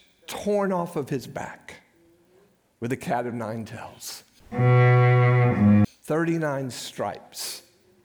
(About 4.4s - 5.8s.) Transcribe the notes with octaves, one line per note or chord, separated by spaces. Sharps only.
B2
G#2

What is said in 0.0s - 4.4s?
torn off of his back with a cat of nine tails,